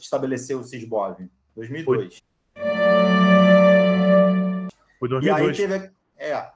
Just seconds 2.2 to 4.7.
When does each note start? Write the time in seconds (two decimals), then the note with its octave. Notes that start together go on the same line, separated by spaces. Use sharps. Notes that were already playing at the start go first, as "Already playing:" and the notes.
2.61 F3 F#3 A3 D5